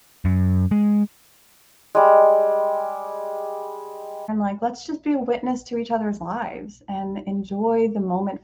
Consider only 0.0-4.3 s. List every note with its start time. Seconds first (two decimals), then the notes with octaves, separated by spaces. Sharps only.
0.25 F#2
0.71 G#3
1.95 G3 G#3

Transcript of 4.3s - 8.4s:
And like let's just be a witness to each other's lives and enjoy the moment